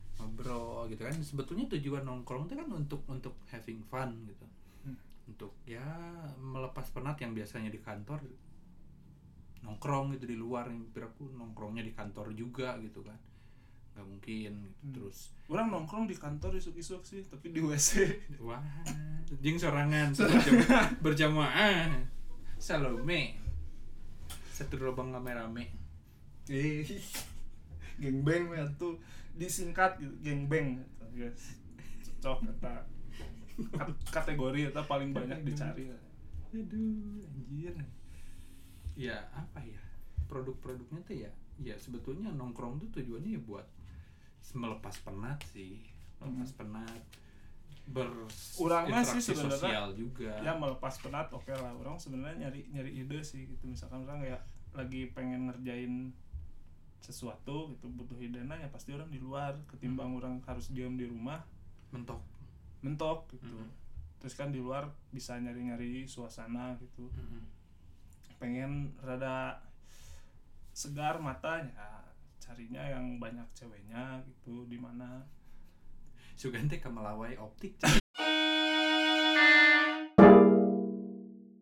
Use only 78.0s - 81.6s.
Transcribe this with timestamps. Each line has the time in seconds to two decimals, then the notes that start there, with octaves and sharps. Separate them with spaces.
78.16 D#4 F#5
79.36 D4
80.18 G3 A#3 E4 G#4 D5 F5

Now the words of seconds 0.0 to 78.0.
ngobrol gitu kan. Sebetulnya tujuan nongkrong itu kan untuk untuk having fun gitu. Untuk ya melepas penat yang biasanya di kantor nongkrong gitu di luar yang aku nongkrongnya di kantor juga gitu kan. Nggak mungkin gitu. Hmm. terus orang nongkrong di kantor isuk-isuk sih tapi di WC wah jing sorangan berjamaah, berjamaah. Salome. Satu lubang rame-rame. Eh geng beng ya tuh disingkat gitu geng beng gitu, guys cocok kata. kat- kategori itu paling banyak dicari. Aduh anjir. Ya apa ya? Produk-produknya tuh ya ya sebetulnya nongkrong tuh tujuannya ya buat melepas penat sih. Melepas penat mah sih berinteraksi sebenarnya sosial juga. ya melepas penat oke lah. Orang sebenarnya nyari nyari ide sih gitu. Misalkan orang ya lagi pengen ngerjain sesuatu gitu butuh idenya ya pasti orang di luar. Ketimbang orang harus diam di rumah. Mentok mentok gitu. Mhm. terus kan di luar bisa nyari nyari suasana gitu. Mm-mm. pengen rada segar matanya carinya yang banyak ceweknya gitu di mana. Sugante kemelawai optik